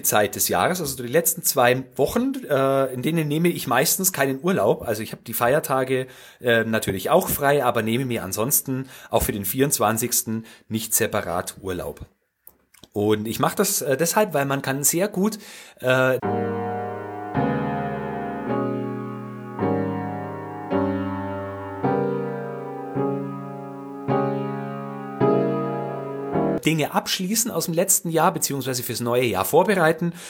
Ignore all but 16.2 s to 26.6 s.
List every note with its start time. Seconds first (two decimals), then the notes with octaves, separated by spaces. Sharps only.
16.22 G#2 G3 A#3
17.34 D#2 C#3 G#3 B3
18.47 B2 G#3 C#4
19.59 G#2 D#3 G3 C#4
20.71 G2 G3 C#4
21.83 C#3 G3 B3 G4 A#4
22.95 C#3 G3 C#4 G#4
24.08 C#3 G#3 C#4 G4
25.20 C#3 G3 A#3 E4 G#4
26.32 D#2 D#3 G3 C#4 E4